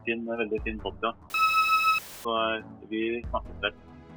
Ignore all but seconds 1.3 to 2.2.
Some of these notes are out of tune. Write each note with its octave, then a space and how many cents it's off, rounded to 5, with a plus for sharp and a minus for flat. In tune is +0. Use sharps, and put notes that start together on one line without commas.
E6 -35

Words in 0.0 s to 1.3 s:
Fin, veldig fin podkast.